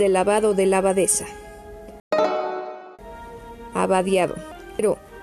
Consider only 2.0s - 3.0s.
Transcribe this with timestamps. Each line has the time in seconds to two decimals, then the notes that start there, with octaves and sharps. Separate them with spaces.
2.12 D#5
2.18 A4
2.24 F#4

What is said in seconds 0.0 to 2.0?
del abad o de la abadesa.